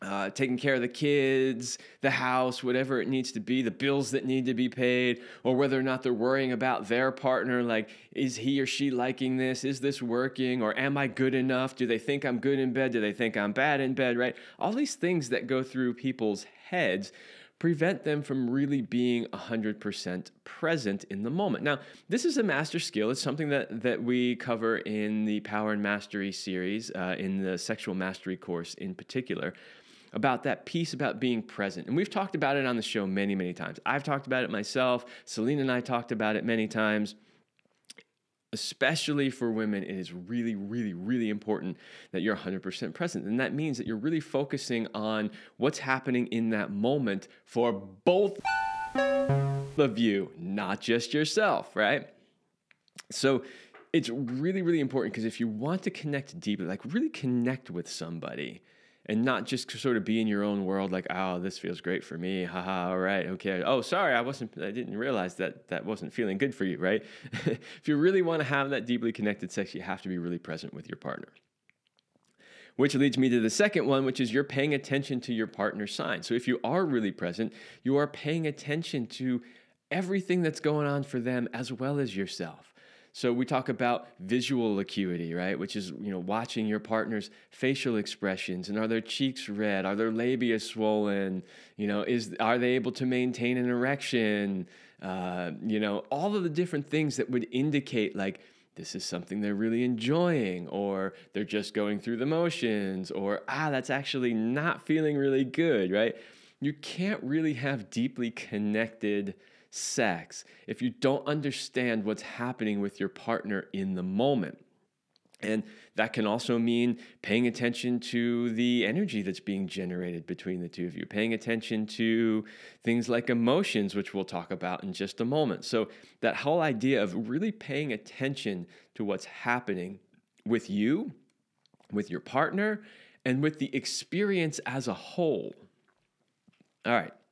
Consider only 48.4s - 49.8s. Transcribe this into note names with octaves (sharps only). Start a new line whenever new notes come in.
G5 A5 F#6
C4 C#5
C#3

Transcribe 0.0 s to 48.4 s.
uh, taking care of the kids, the house, whatever it needs to be, the bills that need to be paid, or whether or not they're worrying about their partner. Like, is he or she liking this? Is this working? Or am I good enough? Do they think I'm good in bed? Do they think I'm bad in bed? Right? All these things that go through people's heads prevent them from really being 100% present in the moment. Now, this is a master skill. It's something that, that we cover in the Power and Mastery series, uh, in the Sexual Mastery course in particular about that piece about being present. And we've talked about it on the show many, many times. I've talked about it myself. Celine and I talked about it many times. Especially for women, it is really, really, really important that you're 100% present. And that means that you're really focusing on what's happening in that moment for both